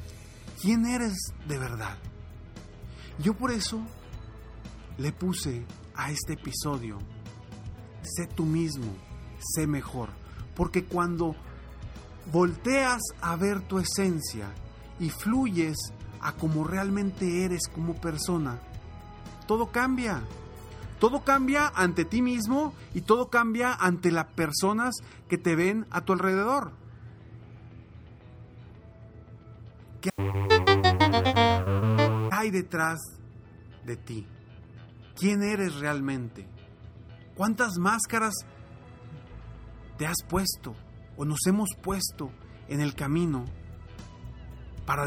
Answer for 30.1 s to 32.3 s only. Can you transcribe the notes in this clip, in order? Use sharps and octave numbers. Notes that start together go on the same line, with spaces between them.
G2
G2
F#2 A4
G2 G4
F#2 F#4
G2 D#4
A#3
F#2
C4
G2 A#3
F#2
G2
A2
D4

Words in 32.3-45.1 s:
hay detrás de ti? ¿Quién eres realmente? ¿Cuántas máscaras te has puesto o nos hemos puesto en el camino para